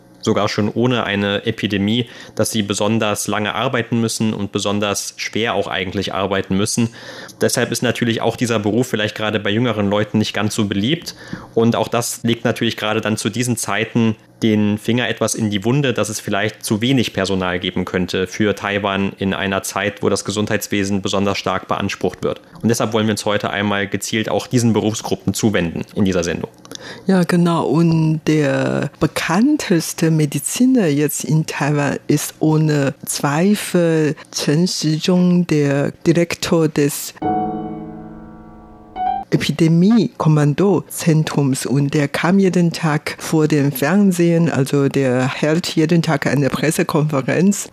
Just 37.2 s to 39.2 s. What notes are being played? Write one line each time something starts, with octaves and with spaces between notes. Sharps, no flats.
G#2 E3 A3 F#5
F#5
G5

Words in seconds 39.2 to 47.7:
Epidemie-Kommandozentrums. Und der kam jeden Tag vor dem Fernsehen, also der hält jeden Tag eine Pressekonferenz